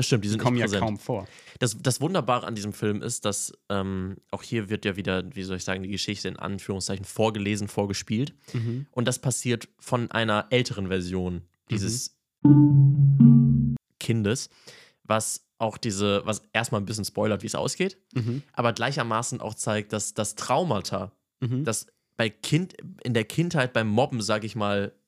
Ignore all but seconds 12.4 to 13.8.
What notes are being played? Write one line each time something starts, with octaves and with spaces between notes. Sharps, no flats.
C#3 D4
C#3
C#3
C#3 A#3
C#2